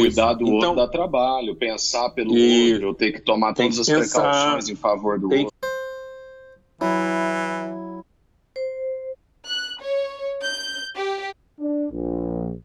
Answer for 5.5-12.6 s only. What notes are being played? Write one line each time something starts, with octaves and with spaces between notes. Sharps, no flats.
C5
E3 F#3 E4
C5
F#6
C#5
G6
G4
D4
A#1